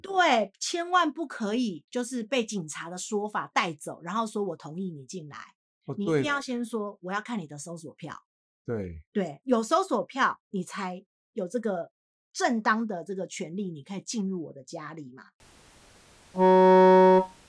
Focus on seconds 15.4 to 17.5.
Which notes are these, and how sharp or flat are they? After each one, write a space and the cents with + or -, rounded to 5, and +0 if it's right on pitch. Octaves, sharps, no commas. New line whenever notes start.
F#3 +10